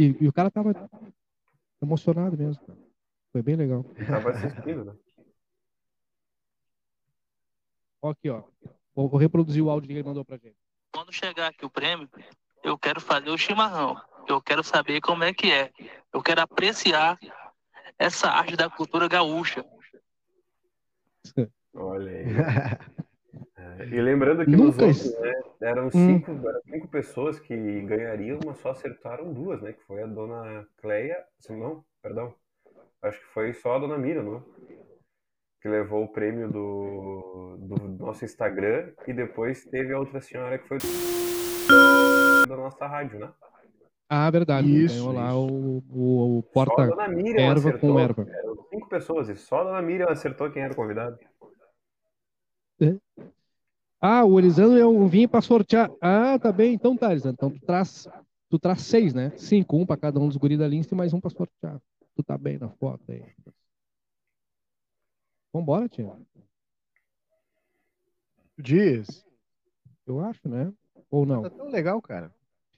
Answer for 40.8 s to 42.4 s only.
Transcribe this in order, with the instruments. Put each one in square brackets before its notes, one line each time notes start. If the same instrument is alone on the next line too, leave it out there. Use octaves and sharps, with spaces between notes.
[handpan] F4
[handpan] C#4 B4 [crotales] F6